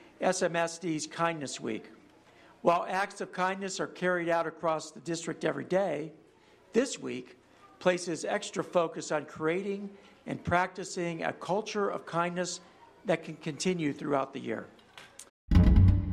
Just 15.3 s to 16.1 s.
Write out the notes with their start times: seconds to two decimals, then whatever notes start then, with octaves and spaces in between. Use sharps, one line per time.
15.51 F2 C#4
15.63 F1 C#2
15.76 F#2
15.88 D4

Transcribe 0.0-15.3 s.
SMSD's Kindness Week. While acts of kindness are carried out across the district every day, this week places extra focus on creating and practicing a culture of kindness that can continue throughout the year.